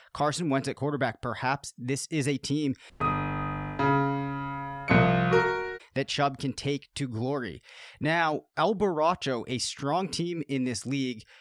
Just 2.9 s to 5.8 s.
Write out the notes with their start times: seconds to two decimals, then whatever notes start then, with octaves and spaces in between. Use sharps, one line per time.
3.00 G1 D#6
3.79 C#3
4.88 C2 F3 C#7
5.31 F#4 A#4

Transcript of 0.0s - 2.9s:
Carson Wentz at quarterback. Perhaps this is a team